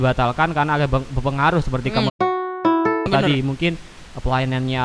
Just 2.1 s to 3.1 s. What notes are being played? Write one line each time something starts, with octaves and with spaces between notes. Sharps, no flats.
F#4
E4
A4